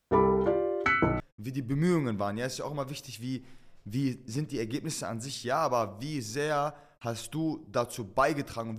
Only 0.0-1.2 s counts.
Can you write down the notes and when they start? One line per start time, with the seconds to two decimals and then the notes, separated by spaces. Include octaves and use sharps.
0.11 C2 G3 A4 B5 D6
0.46 F4 G4 D5
0.86 E6 F#6 B6 C#7
1.02 B1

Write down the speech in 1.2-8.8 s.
wie die Bemühungen waren. Ja, ist ja auch immer wichtig, wie, wie sind die Ergebnisse an sich, ja, aber wie sehr hast du dazu beigetragen und